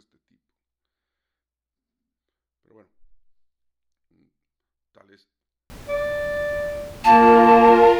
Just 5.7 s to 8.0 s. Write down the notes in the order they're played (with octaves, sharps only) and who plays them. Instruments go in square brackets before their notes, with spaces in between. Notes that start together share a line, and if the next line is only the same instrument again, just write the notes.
[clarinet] D5
[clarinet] A#3 [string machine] F4 A#4 [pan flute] A5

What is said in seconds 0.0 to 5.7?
este tipo. Pero bueno, mm, tal vez